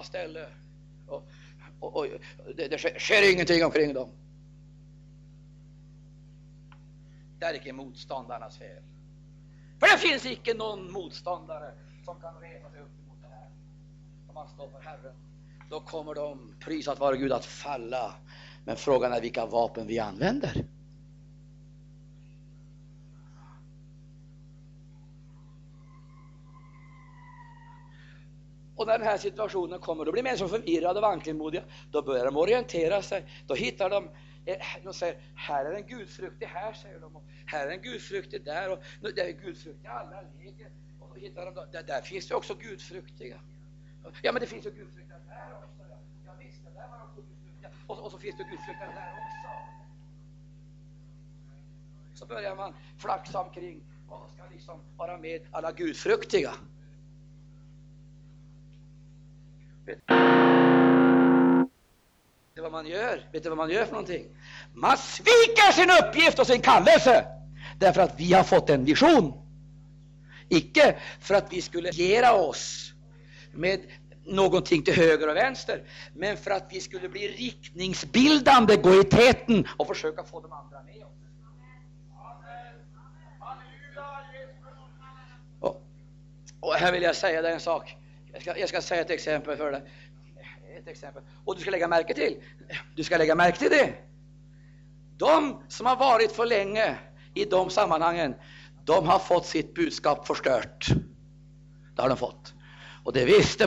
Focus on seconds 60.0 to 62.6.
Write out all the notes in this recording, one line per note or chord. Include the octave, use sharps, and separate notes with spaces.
C4 F4 A#4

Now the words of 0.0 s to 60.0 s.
ställe. Och, och, och det, det sker, sker ingenting omkring dem. Det är icke motståndarnas fel. För det finns icke någon motståndare som kan resa sig upp emot det här. Om man står för Herren, då kommer de, prisat vare Gud, att falla. Men frågan är vilka vapen vi använder. Och när den här situationen kommer, då blir människor förvirrade och vankelmodiga. Då börjar de orientera sig. Då hittar de, eh, de säger, här är en gudfruktig här, säger de. Och här är en gudfruktig där. Och det är gudfruktiga alla läger. Och då hittar de, där, där finns det också gudfruktiga. Ja, men det finns ju gudfruktiga där också. Ja, ja visst, där var också gudfruktiga. Och, och så finns det gudfruktiga där också. Så börjar man flaxa omkring och ska liksom vara med alla gudfruktiga. Vet